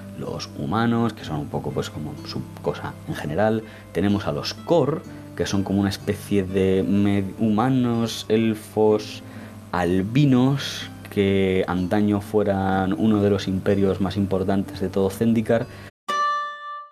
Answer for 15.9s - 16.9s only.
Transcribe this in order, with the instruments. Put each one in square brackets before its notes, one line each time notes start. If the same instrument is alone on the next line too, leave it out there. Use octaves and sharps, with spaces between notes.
[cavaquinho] D5 D6